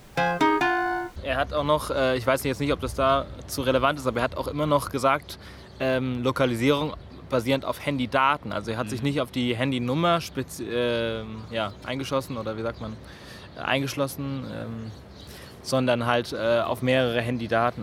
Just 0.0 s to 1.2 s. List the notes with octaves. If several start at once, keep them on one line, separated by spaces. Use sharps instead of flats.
F3 C5 G#5
D#4 G#4
F4 F#5 A#5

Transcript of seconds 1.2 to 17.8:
er hat auch noch, äh, ich weiß jetzt nicht, ob das da zu relevant ist, aber er hat auch immer noch gesagt, ähm, Lokalisierung basierend auf Handydaten. Also er hat mhm. sich nicht auf die Handynummer äh, ja, eingeschossen oder wie sagt man, eingeschlossen. Ähm, sondern halt äh, auf mehrere Handydaten.